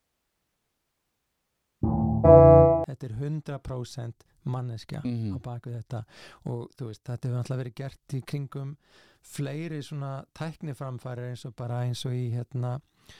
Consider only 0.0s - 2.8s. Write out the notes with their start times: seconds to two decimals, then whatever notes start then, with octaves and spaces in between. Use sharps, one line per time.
1.83 D#1 A2
2.24 E2 C#3 E3 D4